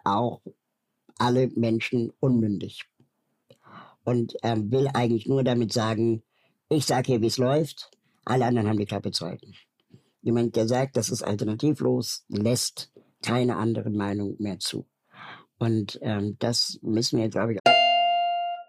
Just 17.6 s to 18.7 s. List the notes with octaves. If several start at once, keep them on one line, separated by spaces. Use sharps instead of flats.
F5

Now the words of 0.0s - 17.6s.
auch alle Menschen unmündig. Und ähm, will eigentlich nur damit sagen, ich sage hier, wie es läuft, alle anderen haben die Klappe zu halten. Jemand, der sagt, das ist alternativlos, lässt keine anderen Meinungen mehr zu. Und ähm, das müssen wir, glaube ich,